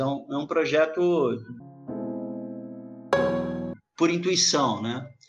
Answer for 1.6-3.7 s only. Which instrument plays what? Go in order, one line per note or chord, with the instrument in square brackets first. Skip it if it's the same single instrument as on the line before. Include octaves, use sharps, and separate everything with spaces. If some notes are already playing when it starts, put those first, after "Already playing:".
Already playing: [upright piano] C#3 F3
B2 G#3 C4 E4 A4
[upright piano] E2 B2 F#3 [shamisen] C#5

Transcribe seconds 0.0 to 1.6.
É um, é um projeto